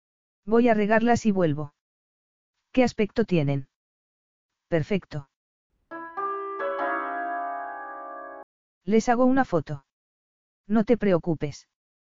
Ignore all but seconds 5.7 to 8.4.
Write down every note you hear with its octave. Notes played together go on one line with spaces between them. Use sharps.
E4
G4
B4 C#5 E5
C#4 D#4 E4 F5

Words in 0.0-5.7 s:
Voy a regarlas y vuelvo. ¿Qué aspecto tienen? Perfecto.